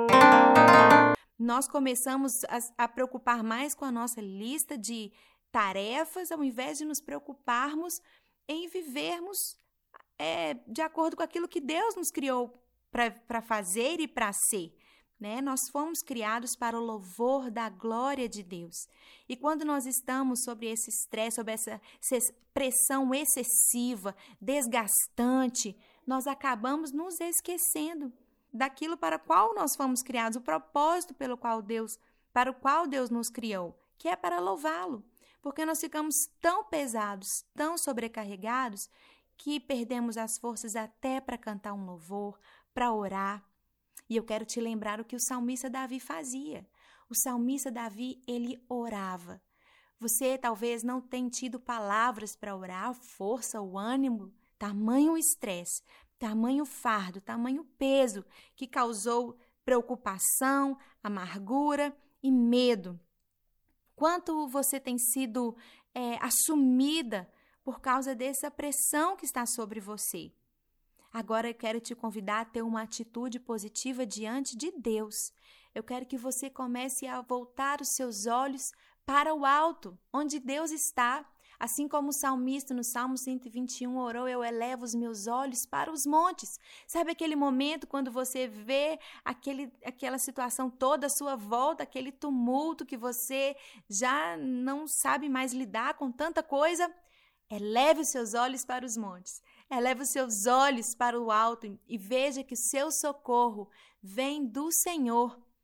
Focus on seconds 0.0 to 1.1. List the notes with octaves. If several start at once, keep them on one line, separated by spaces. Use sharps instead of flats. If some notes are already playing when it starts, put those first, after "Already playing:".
Already playing: A#3
G3 C4
D4
A#3
A#2 D#4
F4
D#4
A3
D4